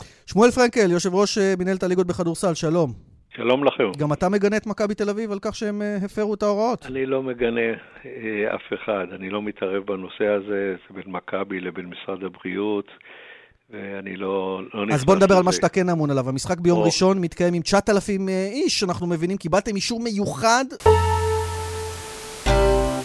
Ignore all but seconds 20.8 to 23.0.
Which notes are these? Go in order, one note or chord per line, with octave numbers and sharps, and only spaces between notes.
F2 A4 A#5
G#1 C3 G3 E4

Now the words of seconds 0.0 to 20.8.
שמואל פרנקל, יושב ראש אה, מנהלת הליגות בכדורסל, שלום. שלום לכם. גם אתה מגנה את מכבי תל אביב על כך שהם אה, הפרו את ההוראות? אני לא מגנה אה, אף אחד, אני לא מתערב בנושא הזה, זה בין מכבי לבין משרד הבריאות. ואני לא, לא אז בוא נדבר על מה שאתה כן אמון עליו. המשחק ביום או. ראשון מתקיים עם 9,000 אה, איש, אנחנו מבינים, קיבלתם אישור מיוחד.